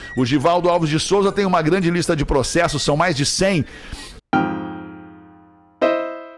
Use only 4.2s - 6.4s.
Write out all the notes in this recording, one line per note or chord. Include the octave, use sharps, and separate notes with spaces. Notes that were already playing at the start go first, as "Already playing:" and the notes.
F2 G#2 G5 F6
E4 C5 D#5 E5